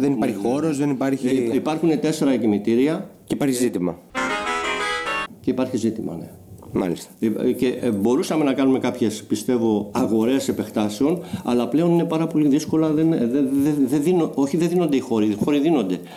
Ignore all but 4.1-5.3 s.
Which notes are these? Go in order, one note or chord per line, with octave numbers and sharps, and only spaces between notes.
A#2 D3 G3 C4
G#3 D#4 G#4
B3 E4 G#4
F#3 C4 C#4 D#4 E4 G#4
E4 G#4 B4
D3 G3 D#4 A4 C#5